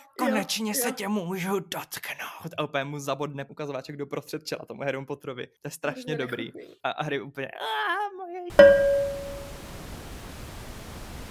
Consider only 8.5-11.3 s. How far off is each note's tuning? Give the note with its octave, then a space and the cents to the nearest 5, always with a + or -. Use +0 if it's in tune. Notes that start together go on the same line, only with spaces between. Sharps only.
C#5 +15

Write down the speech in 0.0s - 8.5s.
Konečně jo, se jo. tě můžu dotknout. A úplně mu zabodne ukazováček do prostřed čela tomu Harrymu Potterovi. To je strašně dobrý. A, a Harry úplně, a moje